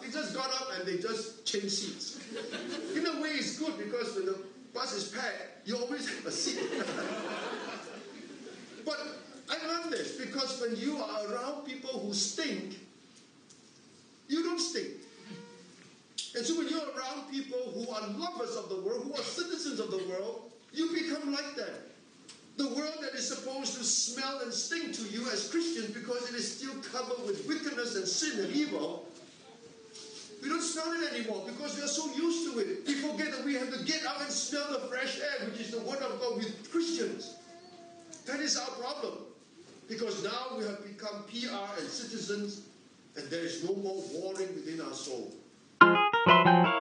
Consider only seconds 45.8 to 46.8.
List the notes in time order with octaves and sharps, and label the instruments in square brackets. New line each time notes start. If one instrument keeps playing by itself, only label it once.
[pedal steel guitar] F3 G#3 F4 C6 F6
G#4
A#4
F3 F#3 B4 E5 C6
F3 F#3 G5 G#5 G6
E4 A#4 C#5 F5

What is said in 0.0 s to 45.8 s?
They just got up and they just change seats. In a way, it's good because when the bus is packed, you always have a seat. but I learned this because when you are around people who stink, you don't stink. And so when you're around people who are lovers of the world, who are citizens of the world, you become like them. The world that is supposed to smell and stink to you as Christians because it is still covered with wickedness and sin and evil. We don't smell it anymore because we are so used to it. We forget that we have to get out and smell the fresh air, which is the Word of God with Christians. That is our problem. Because now we have become PR and citizens, and there is no more warring within our soul.